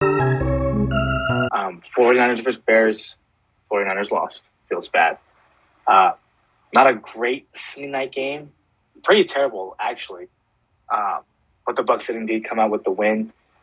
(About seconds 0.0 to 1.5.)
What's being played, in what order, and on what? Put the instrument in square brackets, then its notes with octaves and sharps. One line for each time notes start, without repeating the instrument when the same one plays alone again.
[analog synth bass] D3 [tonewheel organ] G4 A#5 E6
[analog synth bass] C3 [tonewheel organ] G#5
[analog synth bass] C2 [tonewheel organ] C#5
[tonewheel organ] G#3
E5 F6
[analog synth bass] B2